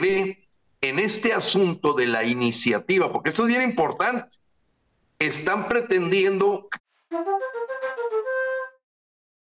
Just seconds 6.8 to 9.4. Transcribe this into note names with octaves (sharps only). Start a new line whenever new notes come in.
E4
G4
C5
A#4
C5
C5
A#4
A4
C5